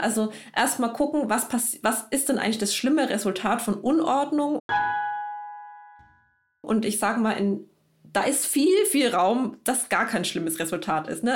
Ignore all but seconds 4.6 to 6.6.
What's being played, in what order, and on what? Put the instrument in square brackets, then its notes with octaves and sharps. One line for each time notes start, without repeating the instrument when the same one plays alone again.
[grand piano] G#5 B5 F#6 G#6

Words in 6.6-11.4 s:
Und ich sage mal, in da ist viel, viel Raum, das gar kein schlimmes Resultat ist. Ne?